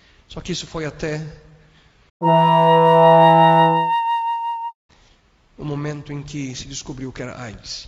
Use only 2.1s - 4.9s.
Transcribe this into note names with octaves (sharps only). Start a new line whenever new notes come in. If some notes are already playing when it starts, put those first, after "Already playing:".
E3 A#5